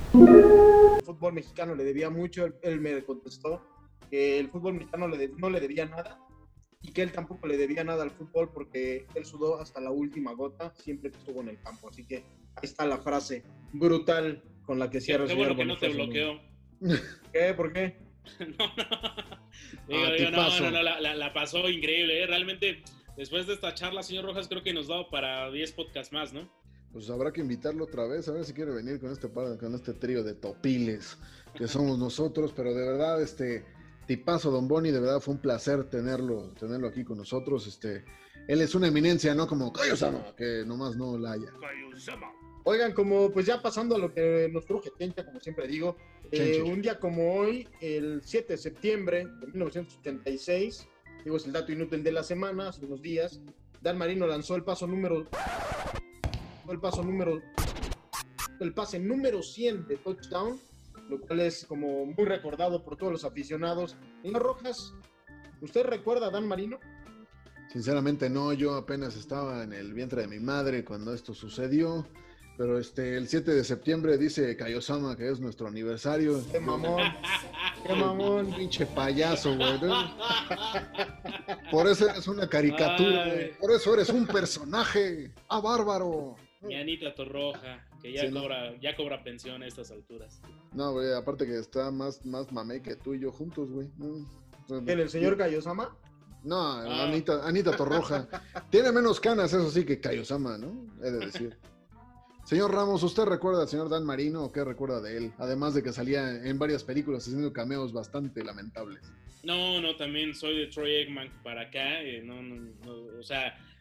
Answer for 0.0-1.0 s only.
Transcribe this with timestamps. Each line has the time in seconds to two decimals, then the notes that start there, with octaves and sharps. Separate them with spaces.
0.14 B3
0.21 F4
0.27 D#5
0.33 G#4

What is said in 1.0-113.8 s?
fútbol mexicano le debía mucho. Él, él me contestó que el fútbol mexicano le de- no le debía nada y que él tampoco le debía nada al fútbol porque él sudó hasta la última gota siempre que estuvo en el campo. Así que ahí está la frase brutal con la que Qué, cierra el qué bueno que no te bloqueó. ¿Qué? ¿Por qué? Digo, Ah, digo, no, no, no, la, la- la pasó increíble. ¿eh? Realmente, después de esta charla, señor Rojas, creo que nos da para 10 podcasts más, ¿no? Pues habrá que invitarlo otra vez, a ver si quiere venir con este par- con este trío de topiles que somos nosotros, pero de verdad, este tipazo Don Boni, de verdad fue un placer tenerlo, tenerlo aquí con nosotros. Este, él es una eminencia, no como Kayo-sama, que nomás no la haya. Oigan, como pues ya pasando a lo que nos truje Chencha, como siempre digo, eh, un día como hoy, el 7 de septiembre de 1986, digo, es el dato inútil de la semana, hace unos días, Dan Marino lanzó el paso número, el paso número, el pase número 100 de touchdown, lo cual es como muy recordado por todos los aficionados. Señor Rojas, ¿usted recuerda a Dan Marino? Sinceramente no, yo apenas estaba en el vientre de mi madre cuando esto sucedió. Pero este, el 7 de septiembre dice Kayosama que es nuestro aniversario. ¡Qué mamón! ¡Qué mamón! Pinche payaso, güey. ¿no? Por eso eres una caricatura, Ay. güey. Por eso eres un personaje. ¡Ah, bárbaro! Mi Anita Torroja, que ya, Sí, ¿no? cobra, ya cobra pensión a estas alturas. No, güey, aparte que está más, más mamey que tú y yo juntos, güey. ¿Quién, el señor Kayosama? No, Ah. Anita, Anita Torroja. Tiene menos canas, eso sí, que Kayosama, ¿no? He de decir. Señor Ramos, ¿usted recuerda al señor Dan Marino qué recuerda de él? Además de que salía en varias películas haciendo cameos bastante lamentables. No, no, también soy de Troy Eggman para acá. eh, no, no, no, o sea,